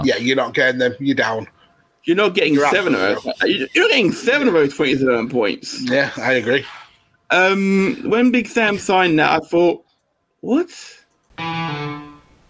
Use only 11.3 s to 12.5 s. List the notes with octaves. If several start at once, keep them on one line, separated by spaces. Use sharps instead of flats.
E3
E3
D3